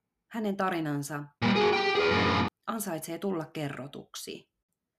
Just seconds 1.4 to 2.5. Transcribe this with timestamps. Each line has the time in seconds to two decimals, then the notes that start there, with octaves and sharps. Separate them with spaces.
1.42 A#2 G3
1.56 F#4 G#4
1.73 G4 G5
1.95 G#4 B4
2.11 F#2 A2